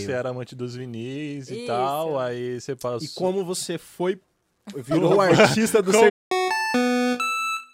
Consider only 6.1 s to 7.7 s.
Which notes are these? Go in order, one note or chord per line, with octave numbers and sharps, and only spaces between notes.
F#4
A5
B3
E6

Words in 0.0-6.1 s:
você era amante dos vinis e Isso. tal, aí você passou... E como você foi, virou artista do Como?